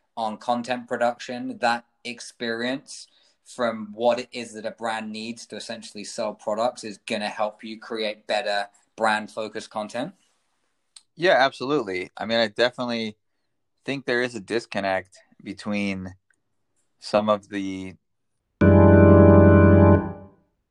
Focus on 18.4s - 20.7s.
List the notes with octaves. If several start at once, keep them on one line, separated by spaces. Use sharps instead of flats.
F#2 E3 G3 G#3 D4